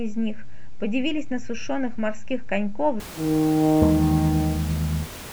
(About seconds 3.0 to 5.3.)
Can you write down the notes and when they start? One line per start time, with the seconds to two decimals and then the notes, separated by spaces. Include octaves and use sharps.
3.18 D#3
3.81 D#2 E3 G#3